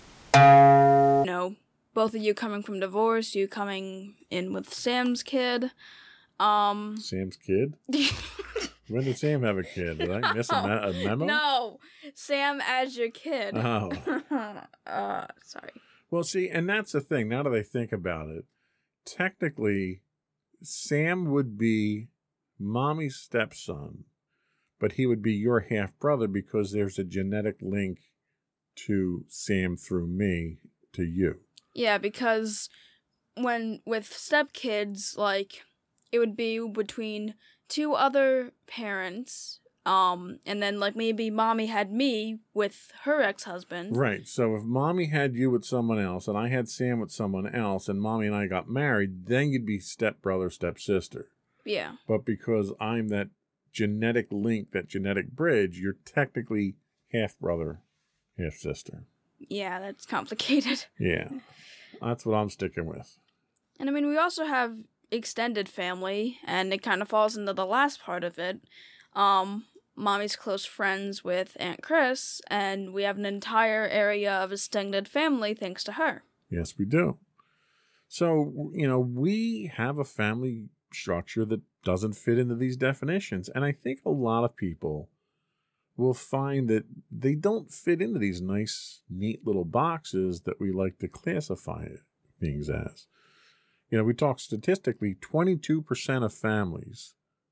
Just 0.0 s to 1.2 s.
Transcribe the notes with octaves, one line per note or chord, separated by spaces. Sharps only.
C#3